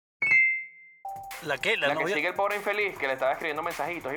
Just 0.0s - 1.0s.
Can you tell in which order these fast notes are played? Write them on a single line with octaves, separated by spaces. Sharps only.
C#7 E7 C7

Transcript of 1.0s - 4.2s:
la que, la La, que sigue el pobre infeliz, que le estaba escribiendo mensajitos y